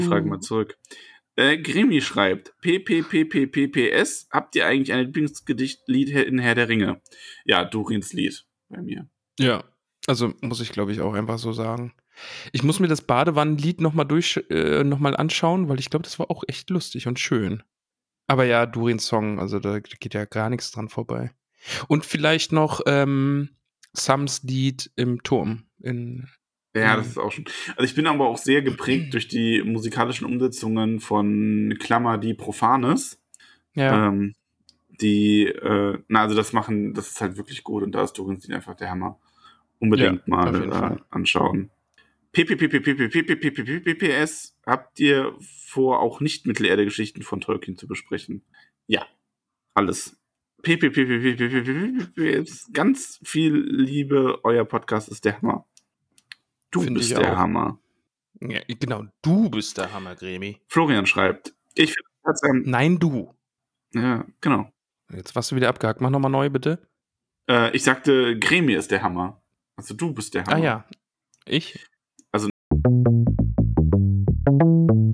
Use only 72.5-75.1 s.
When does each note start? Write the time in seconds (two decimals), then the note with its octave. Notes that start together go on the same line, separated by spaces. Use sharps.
72.71 D2
72.85 B2
73.06 A#2
73.27 G#1
73.39 A1
73.58 A1
73.77 D#2
73.93 G2
74.28 D1
74.47 C#3
74.60 E3
74.89 A2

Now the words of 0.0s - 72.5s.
Frage mal oh. zurück. Äh, Gremi schreibt, PPPPPPS, habt ihr eigentlich ein Lieblingsgedichtlied in Herr der Ringe? Ja, Durins Lied bei mir. Ja, also muss ich glaube ich auch einfach so sagen. Ich muss mir das Badewannenlied nochmal durch, äh, noch mal anschauen, weil ich glaube, das war auch echt lustig und schön. Aber ja, Durins Song, also da geht ja gar nichts dran vorbei. Und vielleicht noch ähm, Sams Lied im Turm. In, ja, das ist auch schon. Also ich bin aber auch sehr geprägt durch die musikalischen Umsetzungen von Klammer die Profanes. Ja. Ähm, die, äh, na, also das machen, das ist halt wirklich gut und da ist Dorins Lied einfach der Hammer. Unbedingt ja, mal äh, anschauen. PPPPPPPPPPS habt ihr vor, auch nicht Mittelerde-Geschichten von Tolkien zu besprechen? Ja, alles. PPPPPPPPPS, ganz viel Liebe, euer Podcast ist der Hammer. Du bist der. Hammer. Genau, du bist der Hammer, Gremi. Florian schreibt. Nein, du. Ja, genau. Jetzt warst du wieder abgehakt. Mach nochmal neu, bitte. Ich sagte, Gremi ist der Hammer. Also du bist der Hammer. Ah ja, ich? Also